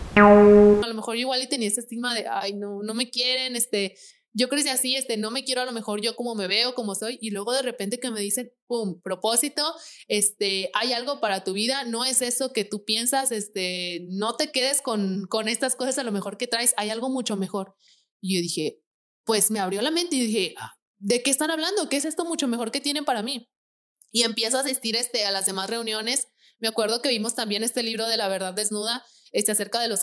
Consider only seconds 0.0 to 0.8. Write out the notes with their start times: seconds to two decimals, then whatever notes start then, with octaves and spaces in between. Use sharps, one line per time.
0.16 G#3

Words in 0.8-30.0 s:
A lo mejor igual y tenía ese estigma de, ay, no, no me quieren, este, yo crecí así, este, no me quiero a lo mejor yo como me veo, como soy, y luego de repente que me dicen, pum, propósito, este, hay algo para tu vida, no es eso que tú piensas, este, no te quedes con, con estas cosas a lo mejor que traes, hay algo mucho mejor. Y yo dije, pues me abrió la mente y dije, ah, ¿de qué están hablando? ¿Qué es esto mucho mejor que tienen para mí? Y empiezo a asistir este, a las demás reuniones me acuerdo que vimos también este libro de la verdad desnuda, este, acerca de los